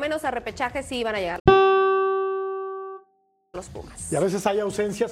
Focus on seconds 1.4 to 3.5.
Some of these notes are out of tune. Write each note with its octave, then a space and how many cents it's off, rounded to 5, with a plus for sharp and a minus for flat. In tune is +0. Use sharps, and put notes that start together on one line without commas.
G4 -30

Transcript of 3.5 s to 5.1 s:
los Pumas. Y a veces hay ausencias